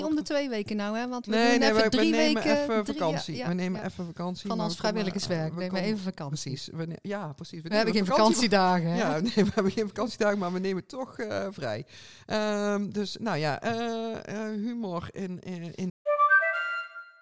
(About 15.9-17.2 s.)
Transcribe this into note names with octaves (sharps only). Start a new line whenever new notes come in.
D5
D6
G6
E5
F6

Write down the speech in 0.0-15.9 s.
om de twee weken nou, hè? Want we Nee, doen nee, even we, we drie nemen weken. even drie- vakantie. we nemen even vakantie. Van ons we vrijwilligerswerk. nemen we komen- even vakantie. Precies. We ja, precies. We hebben geen nemen vakantie, vakantiedagen, hè? Ja, nee, we hebben geen vakantiedagen, maar we nemen toch vrij. Ehm, dus, nou ja, humor in, in, in